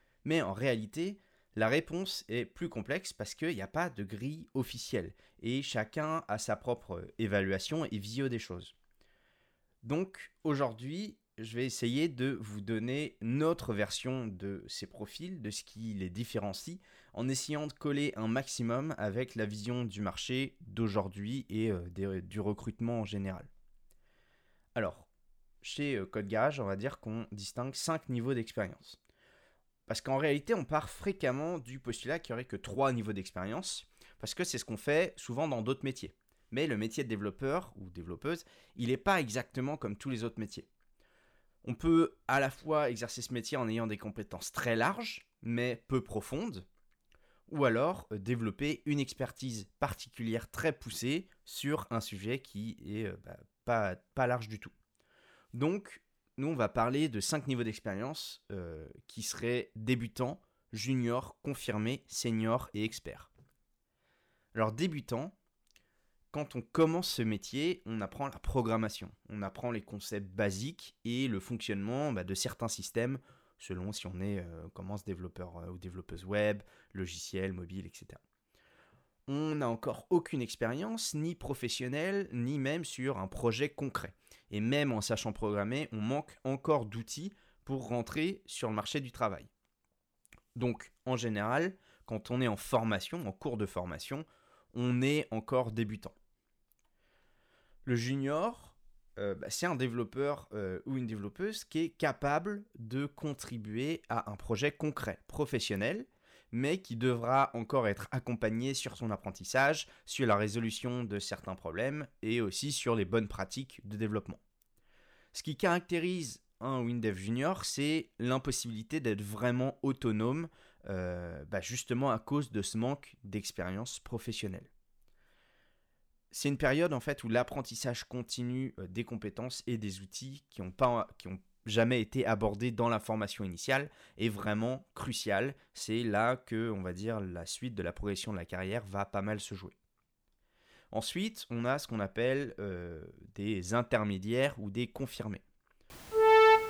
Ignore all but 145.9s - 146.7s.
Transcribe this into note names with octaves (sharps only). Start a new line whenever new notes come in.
A4